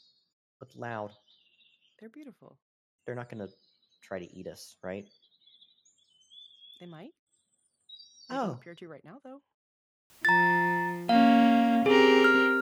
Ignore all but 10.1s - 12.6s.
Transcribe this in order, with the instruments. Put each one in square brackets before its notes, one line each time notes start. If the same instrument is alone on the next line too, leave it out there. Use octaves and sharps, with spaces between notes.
[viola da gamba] F3 [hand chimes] A#5 A6
[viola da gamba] A#3 C#4 [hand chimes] F5
[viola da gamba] C4 G4 A#4 [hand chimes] G#4
[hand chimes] F6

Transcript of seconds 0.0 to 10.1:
but loud. They're beautiful. They're not going to try to eat us, right? They might. They Oh. appear to right now, though.